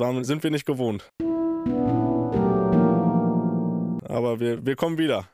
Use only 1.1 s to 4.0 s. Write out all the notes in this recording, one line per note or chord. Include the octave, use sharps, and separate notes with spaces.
E4
B3 D4
A#2 C#4 E4
F#3 A3 G4 A#4
E3 F3 A#3 D4 D#4 A#4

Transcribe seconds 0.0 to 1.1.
waren, sind wir nicht gewohnt.